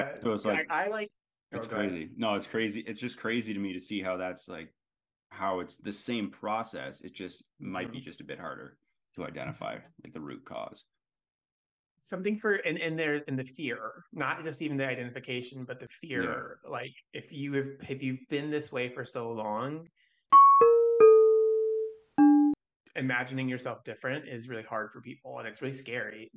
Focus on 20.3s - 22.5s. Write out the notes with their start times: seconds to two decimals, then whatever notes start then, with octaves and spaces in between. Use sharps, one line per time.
20.33 C#6
20.61 A#4
21.00 A4
22.18 D4